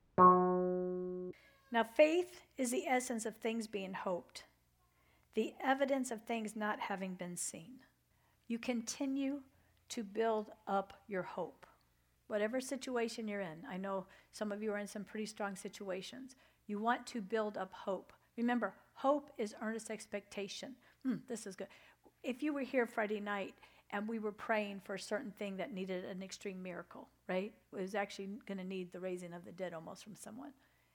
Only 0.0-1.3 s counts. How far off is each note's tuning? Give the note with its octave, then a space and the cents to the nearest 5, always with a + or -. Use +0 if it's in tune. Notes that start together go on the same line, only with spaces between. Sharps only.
F#3 -35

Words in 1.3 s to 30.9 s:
Now faith is the essence of things being hoped, the evidence of things not having been seen you continue to build up your hope. Whatever situation you're in, I know some of you are in some pretty strong situations. You want to build up hope. Remember, hope is earnest expectation. Hmm, this is good. If you were here Friday night and we were praying for a certain thing that needed an extreme miracle, right? It was actually going to need the raising of the dead almost from someone.